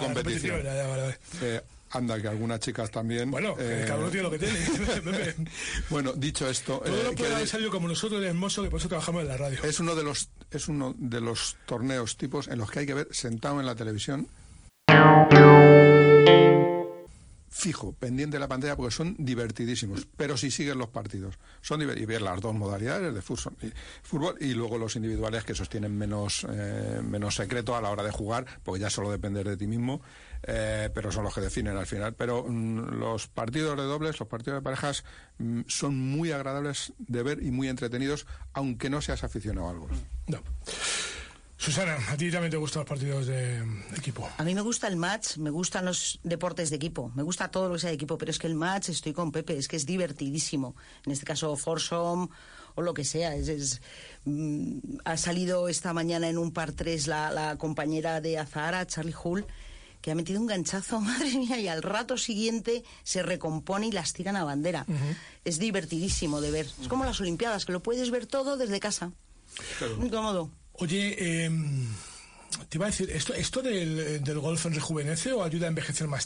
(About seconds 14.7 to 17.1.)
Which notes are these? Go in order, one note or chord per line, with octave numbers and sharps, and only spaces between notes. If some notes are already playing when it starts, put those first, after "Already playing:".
G#1 D3 D#3
F#2 D3 G4 A4
F3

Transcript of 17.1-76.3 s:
fijo, pendiente de la pantalla, porque son divertidísimos. Pero si siguen los partidos, son y ver las dos modalidades de fútbol y, fútbol y luego los individuales que sostienen menos eh, menos secreto a la hora de jugar, porque ya solo depender de ti mismo, eh, pero son los que definen al final. Pero mm, los partidos de dobles, los partidos de parejas, mm, son muy agradables de ver y muy entretenidos, aunque no seas aficionado al golf. No. Susana, a ti también te gustan los partidos de equipo. A mí me gusta el match, me gustan los deportes de equipo, me gusta todo lo que sea de equipo, pero es que el match estoy con Pepe, es que es divertidísimo. En este caso, Forsom o lo que sea. Es, es, mm, ha salido esta mañana en un par 3 la, la compañera de Azahara, Charlie Hull, que ha metido un ganchazo, madre mía, y al rato siguiente se recompone y las tiran a bandera. Es divertidísimo de ver. Es como las Olimpiadas, que lo puedes ver todo desde casa. Muy cómodo. Oye, eh, te iba a decir, ¿esto, esto del, del golf rejuvenece o ayuda a envejecer más